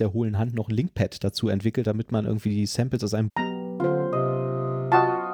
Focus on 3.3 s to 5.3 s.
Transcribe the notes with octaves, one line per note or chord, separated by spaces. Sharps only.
F#3 B3 G4 A#5
D3 C#4 F4 C5
C3 D#5
F4 F#4 D#5 A5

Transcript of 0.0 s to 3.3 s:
der hohlen Hand noch ein Linkpad dazu entwickelt, damit man irgendwie die Samples aus einem